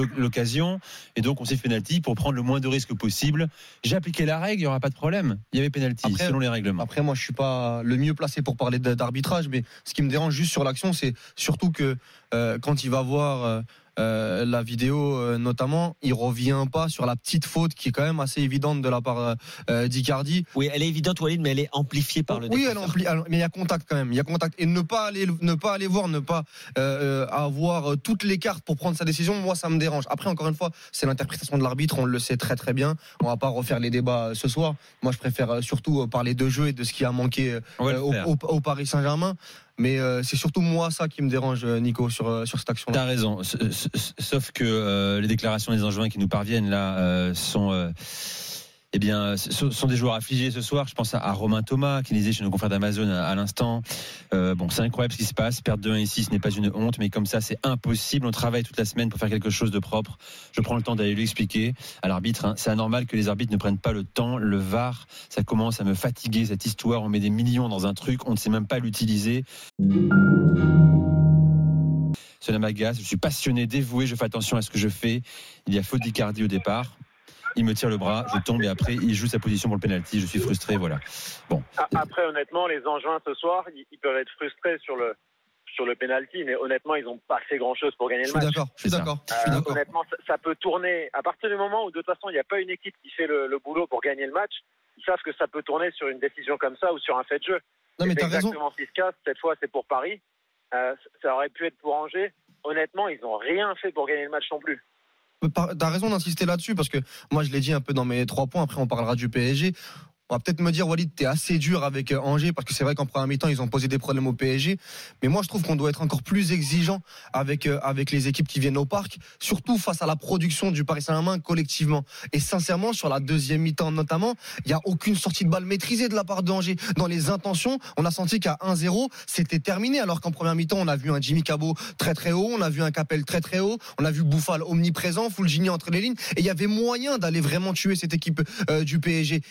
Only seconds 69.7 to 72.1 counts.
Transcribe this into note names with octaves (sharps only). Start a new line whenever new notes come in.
G2
D3 F3
G2 F6
D3 F3
F2
D#3
F2
D#3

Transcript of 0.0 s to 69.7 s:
l'occasion et donc on s'est fait penalty pour prendre le moins de risques possible. J'ai appliqué la règle, il y aura pas de problème. Il y avait penalty Après- selon les règlements. Après, moi, je suis pas le mieux placé pour parler d'arbitrage, mais ce qui me dérange juste sur l'action, c'est surtout que euh, quand il va voir euh, euh, la vidéo, euh, notamment, il revient pas sur la petite faute qui est quand même assez évidente de la part d'Icardi. Oui, elle est évidente, Walid, mais elle est amplifiée par le oui, elle elle- mais il y a contact quand même. Il y a contact et ne pas aller, ne pas aller voir, ne pas avoir toutes les cartes pour prendre sa décision. Moi, ça me dérange. Après, encore une fois, c'est l'interprétation de l'arbitre. On le sait très très bien. On va pas refaire les débats ce soir. Moi, je préfère surtout parler de jeu et de ce qui a manqué au Paris Saint-Germain. Mais euh, c'est surtout moi ça qui me dérange, euh, Nico, sur euh, sur cette action-là. T'as raison. Sauf que euh, les déclarations des Angevins qui nous parviennent là euh, sont. Eh bien, ce sont des joueurs affligés ce soir. Je pense à, Romain Thomas, qui disait chez nos confrères d'Amazon à, à l'instant. Euh, bon, c'est incroyable ce qui se passe. Perdre 2-1 ici, ce n'est pas une honte, mais comme ça, c'est impossible. On travaille toute la semaine pour faire quelque chose de propre. Je prends le temps d'aller lui expliquer à l'arbitre. hein. C'est anormal que les arbitres ne prennent pas le temps. Le VAR, ça commence à me fatiguer cette histoire. On met des millions dans un truc, on ne sait même pas l'utiliser.